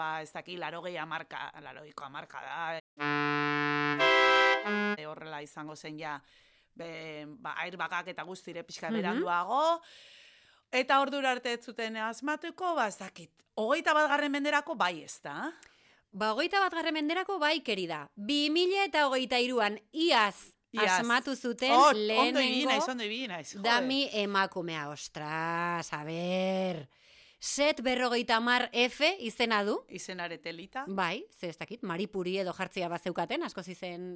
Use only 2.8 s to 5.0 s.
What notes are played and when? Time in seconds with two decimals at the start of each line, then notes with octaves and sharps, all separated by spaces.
2.99 D3
3.99 E4 G4 C5 E5
4.64 G#3